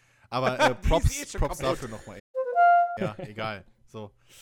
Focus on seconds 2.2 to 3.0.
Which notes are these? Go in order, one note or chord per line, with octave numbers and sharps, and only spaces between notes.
C5
B4
F5